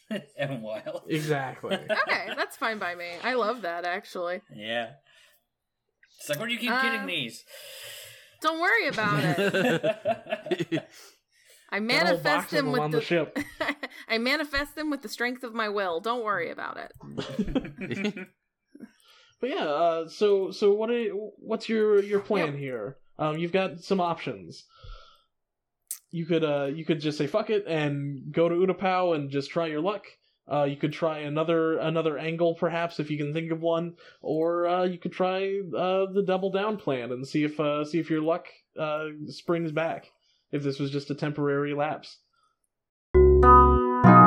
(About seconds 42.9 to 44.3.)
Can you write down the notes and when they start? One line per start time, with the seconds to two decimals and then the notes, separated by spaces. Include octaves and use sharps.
43.14 C#2 F#4
43.43 B3
44.04 B2 F#3 D#4 F4 G#4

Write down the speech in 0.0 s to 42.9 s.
in a while. exactly. Okay, that's fine by me. I love that actually. Yeah. It's like, where do you keep Uh, getting these? Don't worry about it. I manifest them them with on the, the ship. I manifest them with the strength of my will. Don't worry about it. But yeah, uh, so so what are, what's your your plan here? Um, you've got some options. You could uh you could just say fuck it and go to Utapau and just try your luck. Uh, you could try another another angle perhaps if you can think of one, or uh, you could try uh, the double down plan and see if uh, see if your luck uh, springs back. If this was just a temporary lapse.